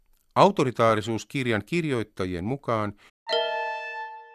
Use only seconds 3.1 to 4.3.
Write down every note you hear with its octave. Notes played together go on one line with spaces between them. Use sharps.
A#4 D#5 E5 A5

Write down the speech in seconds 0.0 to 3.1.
Autoritaarisuuskirjan kirjoittajien mukaan